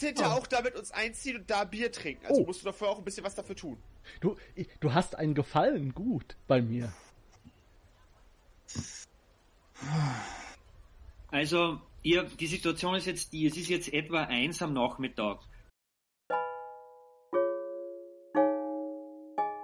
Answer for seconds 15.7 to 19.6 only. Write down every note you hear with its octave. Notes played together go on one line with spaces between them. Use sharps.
B4 D#5 G#5 B5
F4 G#4 C#5
D#4 G#4 C#5 F5 G#5
G#4 D#5 G#5